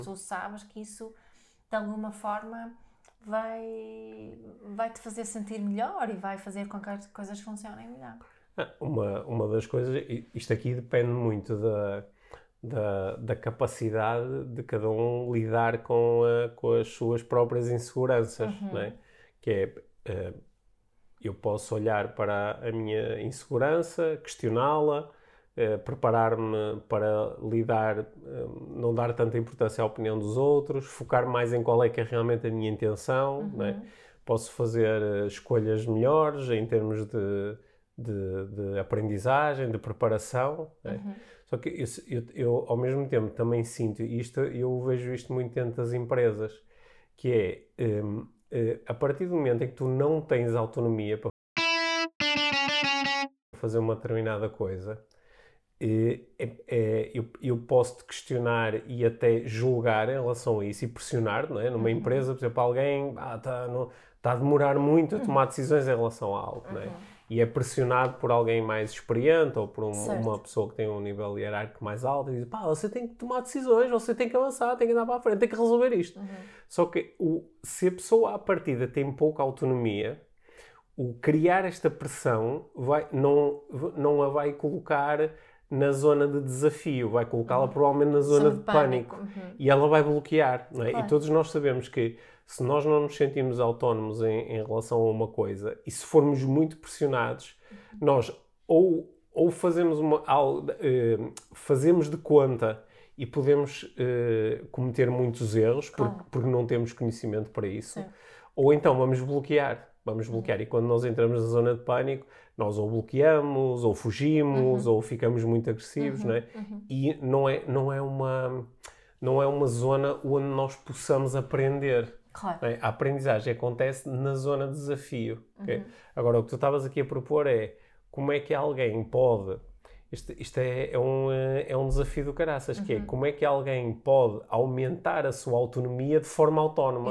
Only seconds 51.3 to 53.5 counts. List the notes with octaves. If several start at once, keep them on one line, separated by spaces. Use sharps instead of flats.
E4
D4
D4
C#4
D4
C#4
C#4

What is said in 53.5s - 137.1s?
fazer uma determinada coisa, eu, eu, posso te questionar e até julgar em relação a isso e pressionar, não é? Numa uhum. empresa, por exemplo, alguém está ah, tá, tá a demorar muito a tomar uhum. decisões em relação a algo, não é? Uhum e é pressionado por alguém mais experiente ou por um, uma pessoa que tem um nível hierárquico mais alto e diz: pá, você tem que tomar decisões, você tem que avançar, tem que andar para a frente, tem que resolver isto. Uhum. Só que o, se a pessoa à partida tem pouca autonomia, o criar esta pressão vai, não, não a vai colocar na zona de desafio, vai colocá-la uhum. provavelmente na zona, de, de pânico, pânico. Uhum. e ela vai bloquear. Não é? Claro. E todos nós sabemos que se nós não nos sentimos autónomos em, em relação a uma coisa e se formos muito pressionados, nós ou, ou fazemos, uma, eh, fazemos de conta e podemos eh, cometer muitos erros claro. porque, porque, não temos conhecimento para isso, Sim. ou então vamos bloquear. Vamos bloquear. E quando nós entramos na zona de pânico, nós ou bloqueamos, ou fugimos, uhum. ou ficamos muito agressivos, uhum. não é? Uhum. E não é, não, é uma, não é uma zona onde nós possamos aprender. Claro. É? A aprendizagem acontece na zona de desafio. Okay? Uhum. Agora, o que tu estavas aqui a propor é como é que alguém pode. Isto, isto é, é, um, é um desafio do caraças, que é uhum. como é que alguém pode aumentar a sua autonomia de forma autónoma.